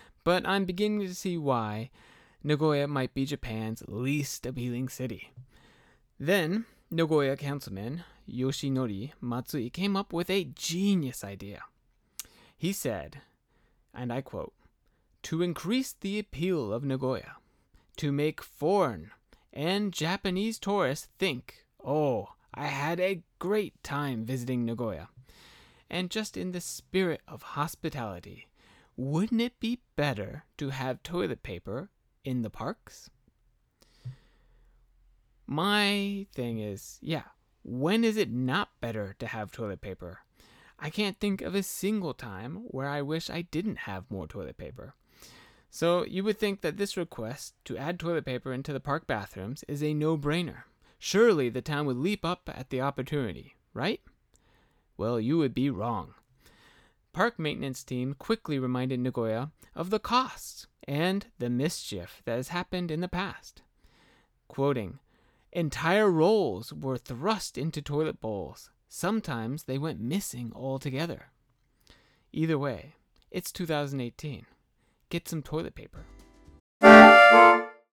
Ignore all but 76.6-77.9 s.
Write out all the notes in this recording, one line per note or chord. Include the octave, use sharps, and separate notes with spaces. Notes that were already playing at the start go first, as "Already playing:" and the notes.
A3 D4 G4 D5 F5
A#3 F4 A4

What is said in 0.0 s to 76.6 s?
but I'm beginning to see why Nagoya might be Japan's least appealing city. Then, Nagoya councilman Yoshinori Matsui came up with a genius idea. He said, and I quote, to increase the appeal of Nagoya, to make foreign and Japanese tourists think, oh, I had a great time visiting Nagoya. And just in the spirit of hospitality, wouldn't it be better to have toilet paper in the parks? My thing is, yeah, when is it not better to have toilet paper? I can't think of a single time where I wish I didn't have more toilet paper. So you would think that this request to add toilet paper into the park bathrooms is a no brainer. Surely the town would leap up at the opportunity, right? Well, you would be wrong. Park maintenance team quickly reminded Nagoya of the costs and the mischief that has happened in the past. Quoting, Entire rolls were thrust into toilet bowls. Sometimes they went missing altogether. Either way, it's 2018 get some toilet paper.